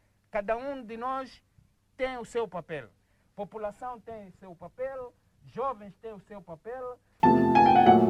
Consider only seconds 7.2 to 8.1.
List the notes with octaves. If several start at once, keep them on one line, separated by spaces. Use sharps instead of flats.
E2 C3 F3 A3 A5
G#5
G5
F#5
A#2 F#3 A3 F#5